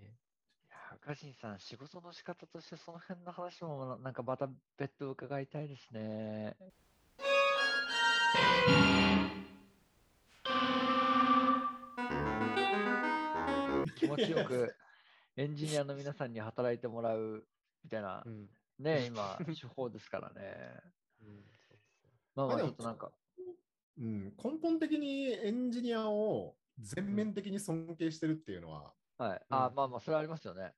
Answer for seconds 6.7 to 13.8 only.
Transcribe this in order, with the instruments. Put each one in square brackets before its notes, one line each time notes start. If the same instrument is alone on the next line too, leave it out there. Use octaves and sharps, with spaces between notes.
[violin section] C#5 D#6
F6 G#6
A#5 F6 G6
[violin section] B4 C6 [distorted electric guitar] C5 B5
[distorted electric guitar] G3 C#4 [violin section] F6
[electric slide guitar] B3 C4 C5 [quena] D6
[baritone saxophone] B3
D2
A2
B3
G4
G#3
B3
D#4
E2
C#4
C#2